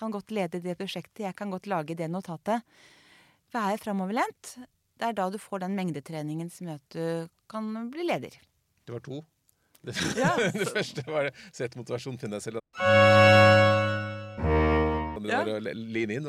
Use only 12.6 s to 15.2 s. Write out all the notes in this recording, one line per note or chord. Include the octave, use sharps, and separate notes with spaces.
G#2 C#5 F#5 C#6 E6
D#2 A#3